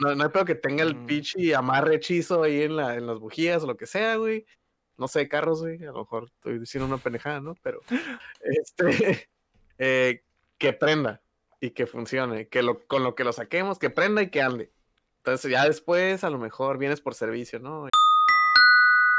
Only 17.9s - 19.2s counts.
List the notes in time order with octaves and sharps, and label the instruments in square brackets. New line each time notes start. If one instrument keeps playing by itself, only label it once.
[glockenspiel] D#6
B6
F#6